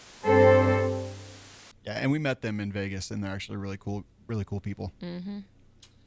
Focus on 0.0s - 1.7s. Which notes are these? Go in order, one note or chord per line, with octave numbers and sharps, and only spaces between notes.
G2 G3 C4 A4 C5